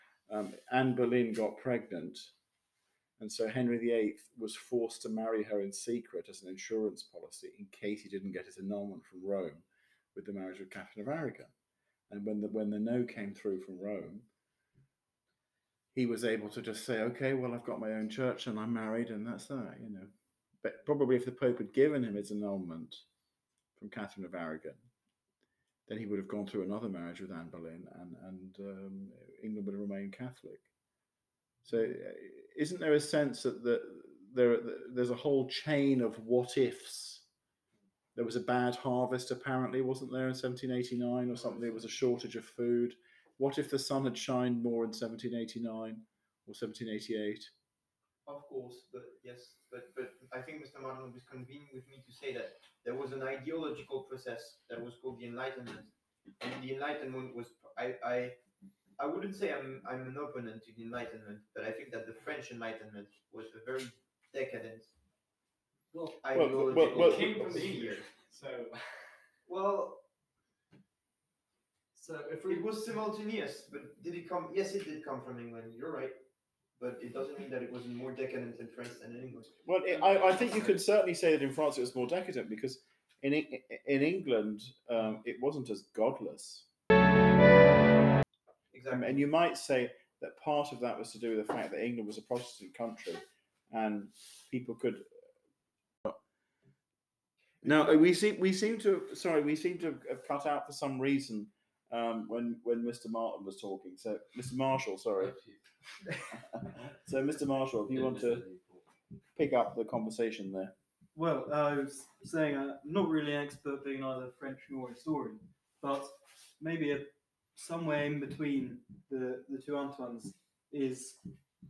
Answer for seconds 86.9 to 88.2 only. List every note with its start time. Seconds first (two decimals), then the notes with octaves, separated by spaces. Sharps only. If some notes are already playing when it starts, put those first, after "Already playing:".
Already playing: D2 C#3 F#3 A3 A4 C#5
87.40 B4 D5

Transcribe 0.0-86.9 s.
um, Anne Boleyn got pregnant, and so Henry VIII was forced to marry her in secret as an insurance policy in case he didn't get his annulment from Rome with the marriage of Catherine of Aragon. And when the when the no came through from Rome, he was able to just say, "Okay, well, I've got my own church and I'm married, and that's that," you know. But probably if the Pope had given him his annulment from Catherine of Aragon, then he would have gone through another marriage with Anne Boleyn, and and um, England would have remained Catholic. So, uh, isn't there a sense that the, there there's a whole chain of what ifs? There was a bad harvest, apparently, wasn't there, in 1789 or something? There was a shortage of food. What if the sun had shined more in 1789 or 1788? Of course, but yes, but but I think Mr. Martland was convened with me to say that there was an ideological process that was called the Enlightenment, and the Enlightenment was I I, I wouldn't say I'm I'm an opponent to the Enlightenment, but I think that the French Enlightenment was a very decadent Well, ideological well, well, it came from the. English. So, Well, so if we it was simultaneous, but did it come? Yes, it did come from England. You're right, but it doesn't mean that it was more decadent in France than in England. Well, it, I, I think you could certainly say that in France it was more decadent because in in England um, it wasn't as godless.